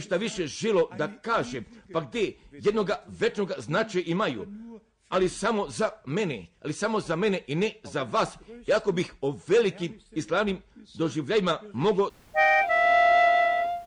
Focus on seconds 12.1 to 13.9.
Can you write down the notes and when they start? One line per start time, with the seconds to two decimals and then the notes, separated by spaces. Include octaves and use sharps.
12.35 D#5 F#5 G5
12.68 E5 F5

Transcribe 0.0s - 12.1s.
šta više želo da kažem, pa gdje jednoga večnoga značaja imaju, ali samo za mene, ali samo za mene i ne za vas, jako bih o velikim i slavnim doživljajima mogao